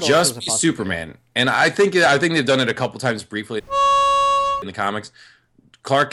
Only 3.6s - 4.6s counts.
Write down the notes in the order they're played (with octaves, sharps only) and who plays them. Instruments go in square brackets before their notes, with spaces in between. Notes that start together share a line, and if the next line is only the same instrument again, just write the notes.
[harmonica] C#5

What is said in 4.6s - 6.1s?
in the comics. Clark